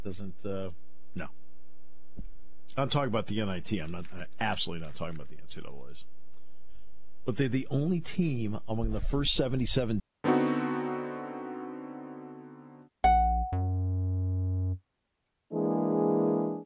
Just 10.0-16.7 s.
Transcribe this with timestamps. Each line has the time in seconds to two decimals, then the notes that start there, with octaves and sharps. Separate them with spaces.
10.24 D3 B3 C4 D#4 F#4
13.04 A#1 F#5
13.52 F#2
15.52 E3 G#3 A#3 D4 G#4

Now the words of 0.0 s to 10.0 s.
doesn't, uh, no. I'm talking about the NIT. I'm not, I'm absolutely not talking about the NCAAs. But they're the only team among the first 77